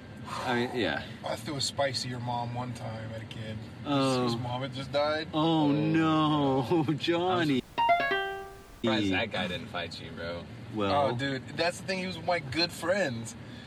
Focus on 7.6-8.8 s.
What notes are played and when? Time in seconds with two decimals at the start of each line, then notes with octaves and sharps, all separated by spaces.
7.78 A#5
7.89 F5
8.00 C#5
8.11 G4